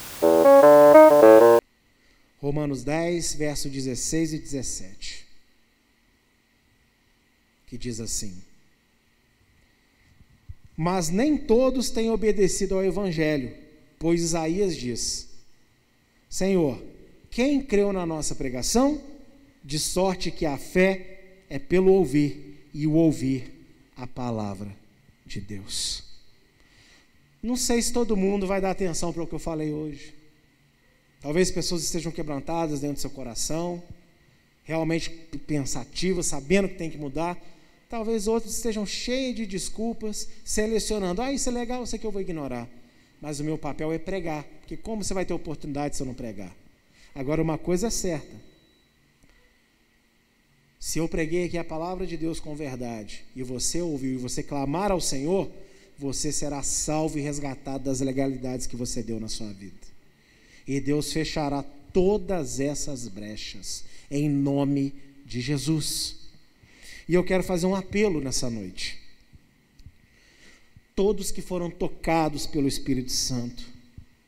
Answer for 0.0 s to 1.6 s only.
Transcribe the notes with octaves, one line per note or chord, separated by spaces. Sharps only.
E2
C#4
D3
D#4
D3
A2
A#2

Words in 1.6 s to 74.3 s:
Romanos 10, verso 16 e 17. Que diz assim: Mas nem todos têm obedecido ao evangelho, pois Isaías diz: Senhor, quem creu na nossa pregação? De sorte que a fé é pelo ouvir, e o ouvir a palavra de Deus. Não sei se todo mundo vai dar atenção para o que eu falei hoje. Talvez pessoas estejam quebrantadas dentro do seu coração, realmente pensativas, sabendo que tem que mudar. Talvez outros estejam cheios de desculpas, selecionando. Ah, isso é legal, isso aqui eu vou ignorar. Mas o meu papel é pregar, porque como você vai ter oportunidade se eu não pregar? Agora, uma coisa é certa: se eu preguei aqui a palavra de Deus com verdade, e você ouviu, e você clamar ao Senhor, você será salvo e resgatado das legalidades que você deu na sua vida. E Deus fechará todas essas brechas, em nome de Jesus. E eu quero fazer um apelo nessa noite. Todos que foram tocados pelo Espírito Santo